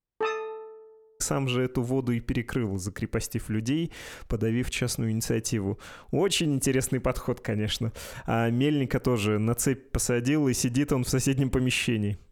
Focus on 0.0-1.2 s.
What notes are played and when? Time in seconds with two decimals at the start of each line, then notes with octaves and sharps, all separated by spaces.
0.21 A4 A5 D#6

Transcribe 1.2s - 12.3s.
сам же эту воду и перекрыл, закрепостив людей, подавив частную инициативу. Очень интересный подход, конечно. А мельника тоже на цепь посадил, и сидит он в соседнем помещении.